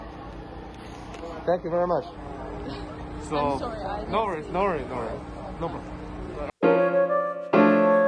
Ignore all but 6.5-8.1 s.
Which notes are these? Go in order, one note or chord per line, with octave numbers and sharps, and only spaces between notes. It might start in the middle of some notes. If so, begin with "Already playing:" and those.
F3 C#4 F4 A#4
C#5
C#5
D5
F3 A3 D4 F4 C#5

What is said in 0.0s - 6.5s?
Thank you very much. So, I'm sorry, I no worries, no worries, no worries, no problem.